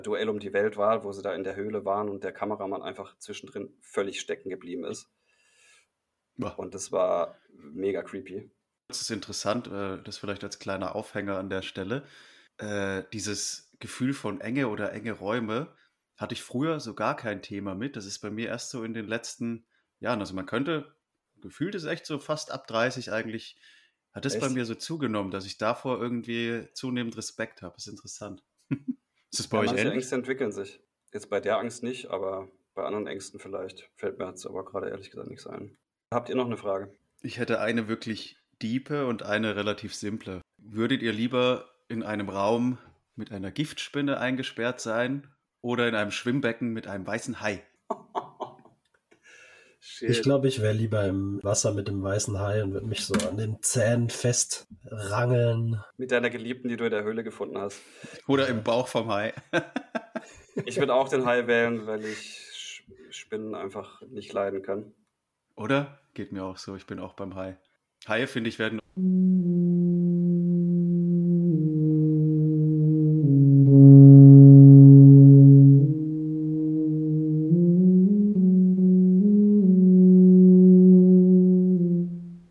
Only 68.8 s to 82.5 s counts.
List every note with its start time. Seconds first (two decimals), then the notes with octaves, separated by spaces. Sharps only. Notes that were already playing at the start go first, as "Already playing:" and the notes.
68.97 F#3
69.40 F3
71.52 D#3
73.23 C#3
73.66 C#3
75.79 D#3
77.50 F3
77.78 F#3
78.07 G#3
78.35 F#3
78.77 F#3
79.20 G#3
79.63 F#3
81.76 F3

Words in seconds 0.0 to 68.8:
Duell um die Welt war, wo sie da in der Höhle waren und der Kameramann einfach zwischendrin völlig stecken geblieben ist. Und das war mega creepy. Das ist interessant, äh, das vielleicht als kleiner Aufhänger an der Stelle. Äh, dieses Gefühl von Enge oder enge Räume hatte ich früher so gar kein Thema mit. Das ist bei mir erst so in den letzten Jahren. Also man könnte, gefühlt ist echt so fast ab 30 eigentlich, hat es bei mir so zugenommen, dass ich davor irgendwie zunehmend Respekt habe. Das ist interessant. ist das bei ja, euch manche ähnlich? Ängste entwickeln sich. Jetzt bei der Angst nicht, aber bei anderen Ängsten vielleicht. Fällt mir jetzt aber gerade ehrlich gesagt nichts ein. Habt ihr noch eine Frage? Ich hätte eine wirklich diepe und eine relativ simple. Würdet ihr lieber in einem Raum mit einer Giftspinne eingesperrt sein oder in einem Schwimmbecken mit einem weißen Hai? ich glaube, ich wäre lieber im Wasser mit dem weißen Hai und würde mich so an den Zähnen festrangeln. Mit deiner Geliebten, die du in der Höhle gefunden hast. Oder im Bauch vom Hai. ich würde auch den Hai wählen, weil ich Spinnen einfach nicht leiden kann. Oder? Geht mir auch so. Ich bin auch beim Hai. Haie, finde ich, werden